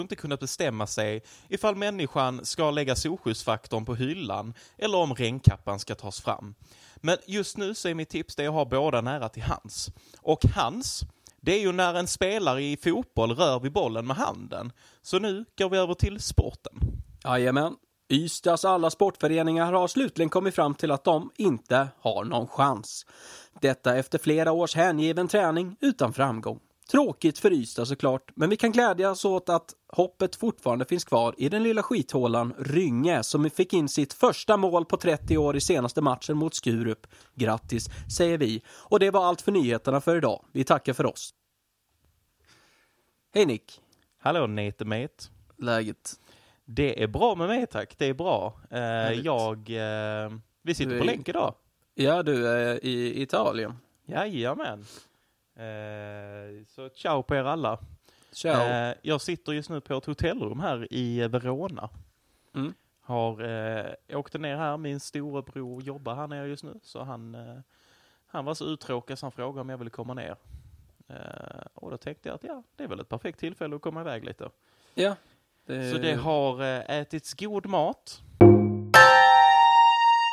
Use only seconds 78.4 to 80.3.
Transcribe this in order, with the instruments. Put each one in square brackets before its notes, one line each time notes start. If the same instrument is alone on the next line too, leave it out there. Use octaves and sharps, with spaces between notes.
[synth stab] G#2 [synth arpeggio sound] F4
[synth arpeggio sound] C5 E6 [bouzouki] G5 A5 [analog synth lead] A#5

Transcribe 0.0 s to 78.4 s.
inte kunnat bestämma sig ifall människan ska lägga solskyddsfaktorn på hyllan eller om regnkappan ska tas fram. Men just nu så är mitt tips det att ha båda nära till hands. Och hands, det är ju när en spelare i fotboll rör vid bollen med handen. Så nu går vi över till sporten. Jajamän. Ystads alla sportföreningar har slutligen kommit fram till att de inte har någon chans. Detta efter flera års hängiven träning utan framgång. Tråkigt för Ystad såklart, men vi kan glädjas åt att hoppet fortfarande finns kvar i den lilla skithålan Rynge som fick in sitt första mål på 30 år i senaste matchen mot Skurup. Grattis, säger vi. Och det var allt för nyheterna för idag. Vi tackar för oss. Hej Nick, Hallå Netemate. läget? Det är bra med mig tack, det är bra. Härligt. jag, eh, vi sitter Du på är- länk idag. Ja, du är i Italien. Jajamän. Eh, så ciao på er alla. Ciao. Eh, jag sitter just nu på ett hotellrum här i Verona. Mm. Har eh, åkte ner här, min storebror jobbar här nere just nu. Så han, eh, han var så uttråkad så han frågade om jag ville komma ner. Eh, och då tänkte jag att ja, det är väl ett perfekt tillfälle att komma iväg lite. Ja. Så det har eh, ätits god mat.